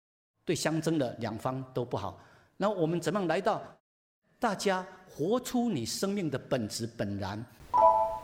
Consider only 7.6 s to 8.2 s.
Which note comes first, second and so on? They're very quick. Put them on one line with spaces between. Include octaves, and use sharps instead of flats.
B5 A5 E5